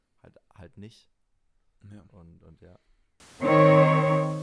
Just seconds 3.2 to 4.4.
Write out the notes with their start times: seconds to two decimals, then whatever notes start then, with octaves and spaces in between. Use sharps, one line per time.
3.43 D#3 C4 C#5